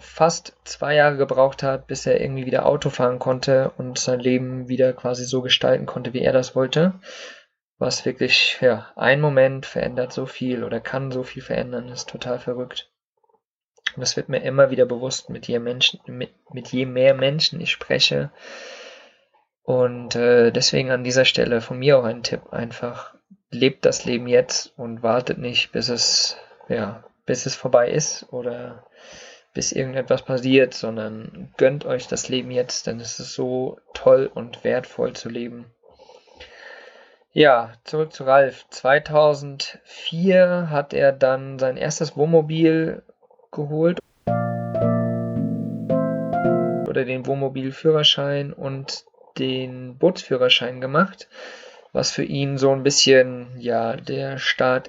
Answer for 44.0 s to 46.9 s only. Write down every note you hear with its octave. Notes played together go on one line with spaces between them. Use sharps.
A#2 F3 A#3 D5 F5
E5
A#2 F3 A#3 A#4 D5
E3 A3 C4
E3 A3 C4 C5 E5
F5
C3 F3 A#3 F4 C5 E5